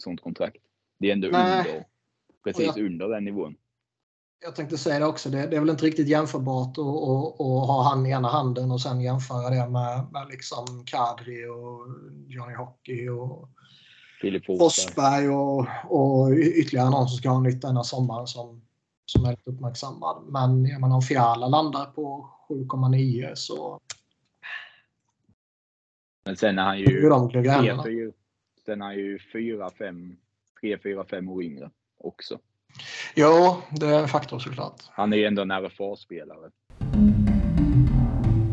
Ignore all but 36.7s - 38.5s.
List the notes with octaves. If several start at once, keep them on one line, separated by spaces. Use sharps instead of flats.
D3
G#3
G#2
G3
E3
D4
B2
D#1
A2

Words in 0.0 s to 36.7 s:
sånt kontrakt. Det är ändå Nej. under, precis jag- under den nivån. Jag tänkte säga det också. Det, det är väl inte riktigt jämförbart att, ha han i ena handen och sen jämföra det med, med liksom Kadri och Johnny Hockey och Filip Forsberg och, och ytterligare någon som ska ha nytt denna sommaren som, som är lite uppmärksammad. Men jag menar, om Fiala landar på 7,9 så... Men sen är han ju... Sen är han ju 4-5, 3-4-5 år yngre också. Ja, det är en faktor såklart. Han är ju ändå en RFA-spelare